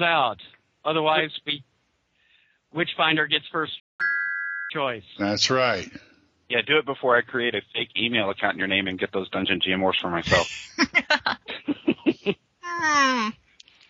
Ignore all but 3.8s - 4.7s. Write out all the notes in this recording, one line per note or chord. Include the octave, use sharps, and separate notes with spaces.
F6 G6 G#6 B6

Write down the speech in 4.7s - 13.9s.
choice. That's right. Yeah, do it before I create a fake email account in your name and get those Dungeon GMOs for myself. Ah.